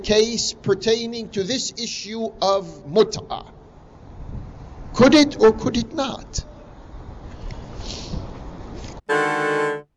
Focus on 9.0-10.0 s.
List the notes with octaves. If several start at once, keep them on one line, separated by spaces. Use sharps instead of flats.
D3 D#3 G#3 F#4 A4 F#5